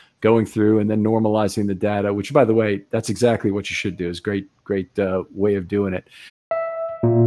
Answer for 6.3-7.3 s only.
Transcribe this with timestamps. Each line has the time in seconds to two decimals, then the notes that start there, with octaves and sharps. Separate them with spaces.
6.51 E5
7.03 A#2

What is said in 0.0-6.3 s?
going through and then normalizing the data. Which, by the way, that's exactly what you should do. is great, great uh, way of doing it.